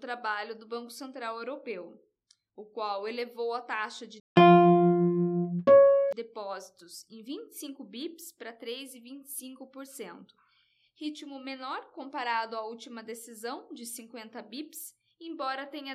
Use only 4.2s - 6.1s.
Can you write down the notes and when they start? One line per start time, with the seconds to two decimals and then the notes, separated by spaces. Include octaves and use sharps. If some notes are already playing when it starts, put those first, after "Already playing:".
4.37 F3 F4
5.67 C#5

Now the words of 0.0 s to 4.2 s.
o trabalho do Banco Central Europeu, o qual elevou a taxa de